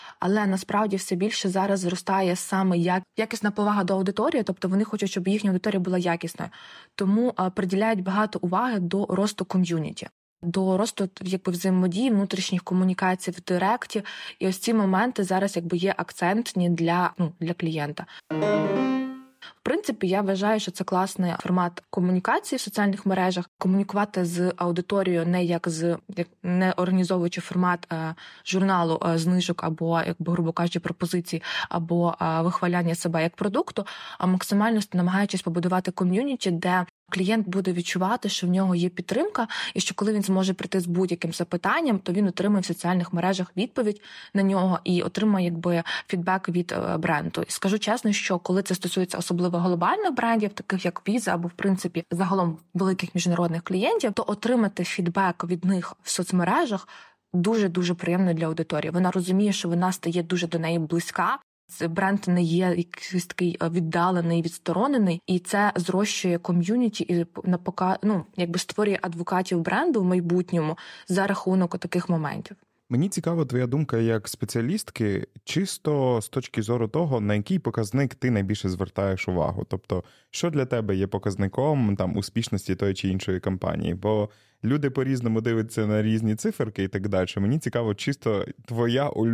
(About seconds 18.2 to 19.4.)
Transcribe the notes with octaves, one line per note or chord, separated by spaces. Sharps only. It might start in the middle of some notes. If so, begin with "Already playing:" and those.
D#3
G#3
D#3
G3
C4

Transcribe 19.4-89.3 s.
В принципі, я вважаю, що це класний формат комунікації в соціальних мережах. Комунікувати з аудиторією не як з як не організовуючи формат е, журналу е, знижок або якби грубо кажучи, пропозицій, або е, вихваляння себе як продукту, а максимально намагаючись побудувати ком'юніті, де клієнт буде відчувати, що в нього є підтримка, і що коли він зможе прийти з будь-яким запитанням, то він отримає в соціальних мережах відповідь на нього і отримає якби фідбек від е, бренду. І скажу чесно, що коли це стосується особливо глобальних брендів, таких як Visa або в принципі загалом великих міжнародних клієнтів, то отримати фідбек від них в соцмережах. Дуже дуже приємно для аудиторії. Вона розуміє, що вона стає дуже до неї близька, бренд не є якийсь такий е, віддалений, відсторонений, і це зрощує ком'юніті і напока... ну якби створює адвокатів бренду в майбутньому за рахунок таких моментів. Мені цікава твоя думка як спеціалістки, чисто з точки зору того, на який показник ти найбільше звертаєш увагу. Тобто, що для тебе є показником там успішності тої чи іншої компанії? Бо люди по-різному дивляться на різні циферки і так далі. Мені цікаво, чисто твоя